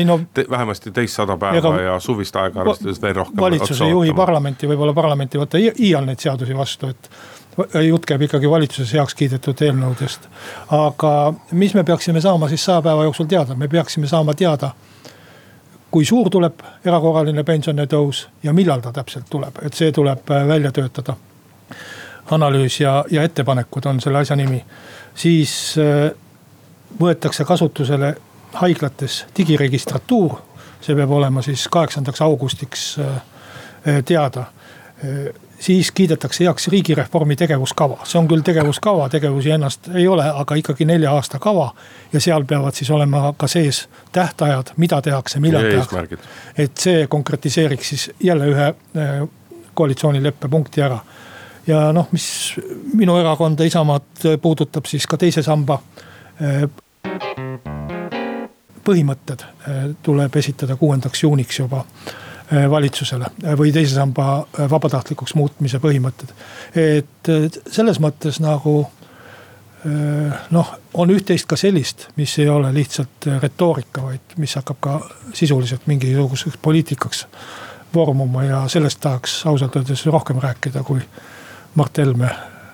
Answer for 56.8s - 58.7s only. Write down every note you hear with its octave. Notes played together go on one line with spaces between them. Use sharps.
F#3 G3 D#4
G4 G#4 C5 D5 D#5 G#5
C3
D2
F3 G#3
A#3 C4 C#4 G4 B4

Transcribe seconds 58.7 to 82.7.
põhimõtted äh, tuleb esitada kuuendaks juuniks juba Äh, valitsusele äh, või teise samba äh, vabatahtlikuks muutmise põhimõtted. et selles mõttes nagu noh, on üht-teist ka sellist, mis ei ole lihtsalt retoorika, vaid mis hakkab ka sisuliselt mingisuguseks poliitikaks vormuma ja sellest tahaks ausalt öeldes rohkem rääkida, kui Mart Helme